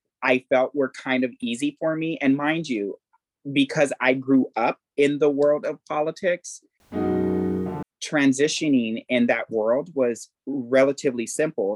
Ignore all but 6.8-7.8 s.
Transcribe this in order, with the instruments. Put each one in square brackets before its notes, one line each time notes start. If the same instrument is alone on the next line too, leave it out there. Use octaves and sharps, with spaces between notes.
[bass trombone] F#2 [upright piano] B2 G#3 D#4 F#4 A#4
[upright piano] D3 F3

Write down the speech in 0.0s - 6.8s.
i felt were kind of easy for me and mind you because i grew up in the world of politics